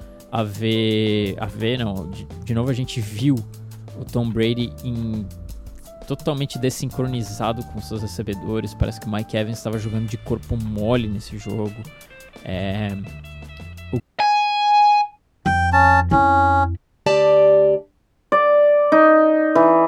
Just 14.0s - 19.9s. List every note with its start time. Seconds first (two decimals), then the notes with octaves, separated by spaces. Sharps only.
14.20 G#5
15.46 F2 G5
15.73 C#4 A5
16.11 F2 C#4 E4
17.06 D2 G4 D5 A5
18.32 D5
18.92 D#4
19.55 E3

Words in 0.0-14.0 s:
a ver, a ver não, de, de novo a gente viu o Tom Brady em totalmente desincronizado com seus recebedores. Parece que o Mike Evans estava jogando de corpo mole nesse jogo. É, o